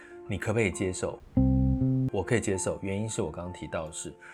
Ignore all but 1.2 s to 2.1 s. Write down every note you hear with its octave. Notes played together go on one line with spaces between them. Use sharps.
C2 C4
C3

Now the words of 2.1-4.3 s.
我可以接受，原因是我刚刚提到是。